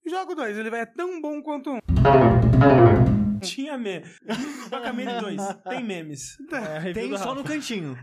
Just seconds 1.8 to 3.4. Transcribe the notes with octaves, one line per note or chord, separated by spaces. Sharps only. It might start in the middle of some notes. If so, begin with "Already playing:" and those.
F2
C3
C#3
C3
A#2
A#2
A#2
C3
C#3
C3
A#2
G#2
C3
G#2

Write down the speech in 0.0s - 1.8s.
Jogo 2, ele vai é tão bom quanto um.